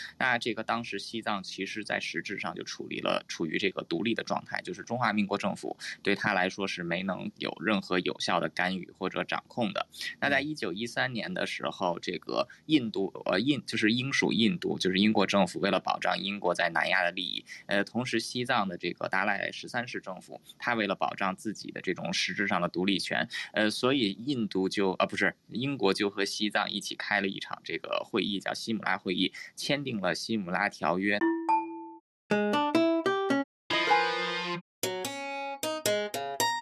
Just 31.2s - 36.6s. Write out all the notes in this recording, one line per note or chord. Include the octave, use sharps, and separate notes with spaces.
E4
A5
G#3
D4
E4
G4
C#4
F3 E4 D#5
A#4 B4 G#5
F#3
C#4
D#4
G#3
C#3
A#5